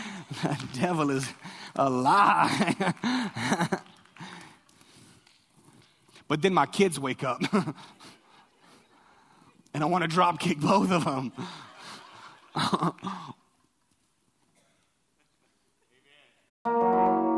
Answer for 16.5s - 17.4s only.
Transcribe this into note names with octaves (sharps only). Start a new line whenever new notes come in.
A#3
F#3
E4
C#5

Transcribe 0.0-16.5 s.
the devil is a lie. but then my kids wake up, and I want to drop kick both of them.